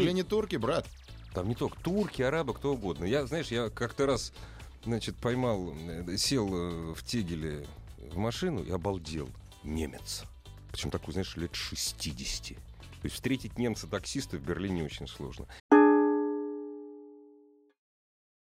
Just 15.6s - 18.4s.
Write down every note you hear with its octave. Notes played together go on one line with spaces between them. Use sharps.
D4 G#4